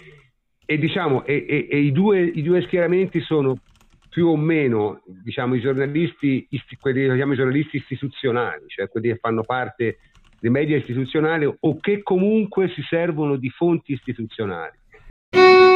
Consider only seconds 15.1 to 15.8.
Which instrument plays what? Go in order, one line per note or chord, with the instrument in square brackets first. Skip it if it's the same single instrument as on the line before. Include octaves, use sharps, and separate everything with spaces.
[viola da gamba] F#4